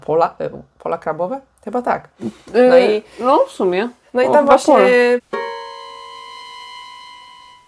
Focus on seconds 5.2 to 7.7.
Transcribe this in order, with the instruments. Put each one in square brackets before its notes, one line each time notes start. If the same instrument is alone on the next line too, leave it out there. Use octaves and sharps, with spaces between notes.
[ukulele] A#4 C#5 [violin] B5 C6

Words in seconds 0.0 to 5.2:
Pola, e, pola krabowe? Chyba tak. No Y, i- no w sumie. No i O, tam chyba właśnie pole.